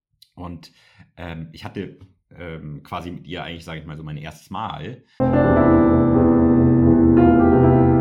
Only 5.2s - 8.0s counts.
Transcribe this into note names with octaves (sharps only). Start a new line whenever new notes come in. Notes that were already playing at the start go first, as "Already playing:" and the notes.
Already playing: F1 C4
D4
E2 C3 E3
E4
F1
E2 C3 E3
F1
E2 C3 E3
F1 F4
G4
E2 C3 E3
E4